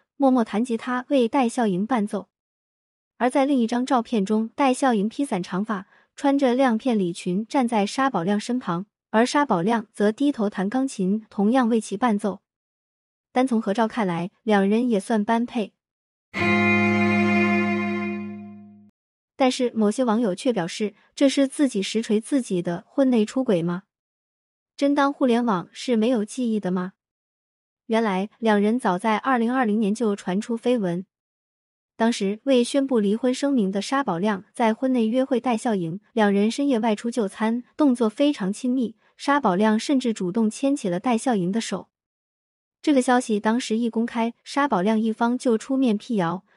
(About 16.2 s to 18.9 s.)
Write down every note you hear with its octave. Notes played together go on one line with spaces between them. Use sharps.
G#2 F4